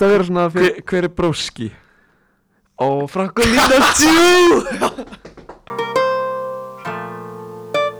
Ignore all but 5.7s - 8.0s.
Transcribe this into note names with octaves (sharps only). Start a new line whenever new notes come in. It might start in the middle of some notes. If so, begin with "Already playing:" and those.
Already playing: C3 G3 A#3
A#4
C5
A#2 F3 A3
D5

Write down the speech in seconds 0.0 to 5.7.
að vera svona fyrir, hver, hver er bróski? Og Frankolino Djú